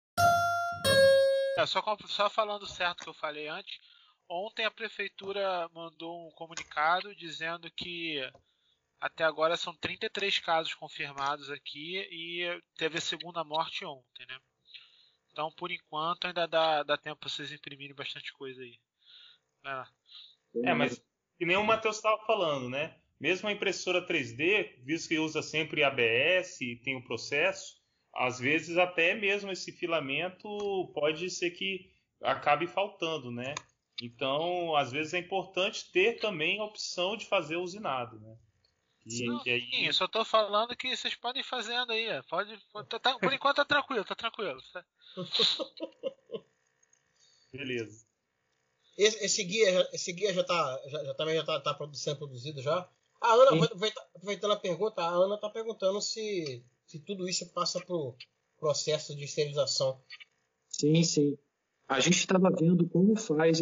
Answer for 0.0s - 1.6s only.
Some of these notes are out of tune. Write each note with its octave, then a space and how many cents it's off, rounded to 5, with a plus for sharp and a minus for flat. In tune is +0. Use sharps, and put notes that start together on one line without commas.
F5 -20
C#5 -35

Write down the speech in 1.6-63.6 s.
ó, só, só falando certo que eu falei antes, ontem a prefeitura mandou um comunicado dizendo que até agora são 33 casos confirmados aqui e teve a segunda morte ontem, né? Então, por enquanto, ainda dá, dá tempo para vocês imprimirem bastante coisa aí. É, mas que nem o Matheus estava falando, né? Mesmo a impressora 3D, visto que usa sempre ABS e tem o um processo, às vezes até mesmo esse filamento pode ser que acabe faltando, né? Então, às vezes é importante ter também a opção de fazer usinado, né? E, aí... Sim, eu só tô falando que vocês podem fazendo aí. Pode, pode tá, tá, por enquanto tá tranquilo, tá tranquilo. Beleza. Esse, esse, guia, esse guia já tá, já, já também já tá, tá sendo produzido já. A Ana, aproveitando a pergunta, a Ana tá perguntando se, se tudo isso passa pro processo de esterilização. Sim, sim. a gente estava vendo como faz